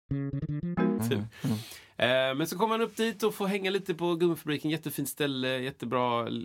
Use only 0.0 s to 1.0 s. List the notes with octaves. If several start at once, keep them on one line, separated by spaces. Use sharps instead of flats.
C#3
C#3
D#3
D3
F3
F3 G#3 B3 D#4 F#4 A#4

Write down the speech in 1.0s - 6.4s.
typ. Eh, men så kom man upp dit och får hänga lite på gummifabriken. Jättefint ställe, jättebra